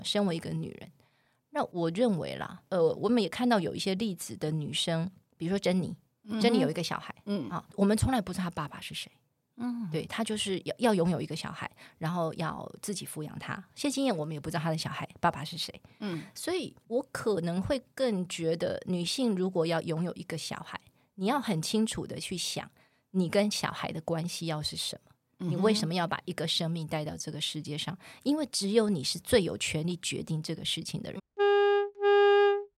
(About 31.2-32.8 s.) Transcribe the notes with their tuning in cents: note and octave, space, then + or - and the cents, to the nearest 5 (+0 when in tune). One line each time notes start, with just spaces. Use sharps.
G#4 -40
G#4 -40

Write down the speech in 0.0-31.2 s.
身为一个女人，那我认为啦，呃，我们也看到有一些例子的女生，比如说珍妮，珍妮有一个小孩，嗯，啊，我们从来不知道她爸爸是谁。嗯，对，他就是要要拥有一个小孩，然后要自己抚养他。谢金燕，我们也不知道他的小孩爸爸是谁。嗯，所以我可能会更觉得，女性如果要拥有一个小孩，你要很清楚的去想，你跟小孩的关系要是什么？你为什么要把一个生命带到这个世界上？因为只有你是最有权利决定这个事情的人。